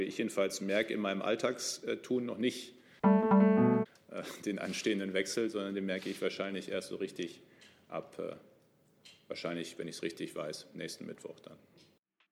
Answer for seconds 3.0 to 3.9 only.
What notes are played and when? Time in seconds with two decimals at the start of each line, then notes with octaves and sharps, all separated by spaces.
3.04 G3 A3
3.22 A3
3.31 G3
3.40 A3
3.57 B2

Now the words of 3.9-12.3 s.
äh, den anstehenden Wechsel, sondern den merke ich wahrscheinlich erst so richtig ab, äh, wahrscheinlich, wenn ich es richtig weiß, nächsten Mittwoch dann.